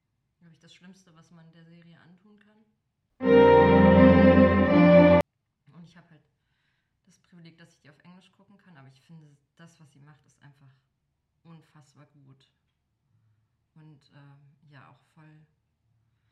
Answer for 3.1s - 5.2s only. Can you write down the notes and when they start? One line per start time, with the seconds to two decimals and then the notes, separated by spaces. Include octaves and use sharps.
3.24 F2 D3 G3 C4 A#4
3.96 C5
4.67 F2 F3 D4 D5